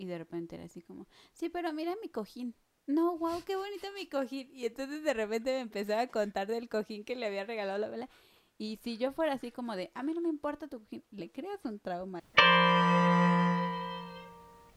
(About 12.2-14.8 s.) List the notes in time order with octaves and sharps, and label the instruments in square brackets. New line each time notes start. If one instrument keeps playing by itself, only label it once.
[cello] F3 [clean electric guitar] A#4 D5 [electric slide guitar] C5 [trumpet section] B5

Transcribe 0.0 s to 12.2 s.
y de repente era así como, sí, pero mira mi cojín. No, wow, qué bonito mi cojín. Y entonces de repente me empezaba a contar del cojín que le había regalado la vela. Y si yo fuera así como de, a mí no me importa tu cojín, le creas un trauma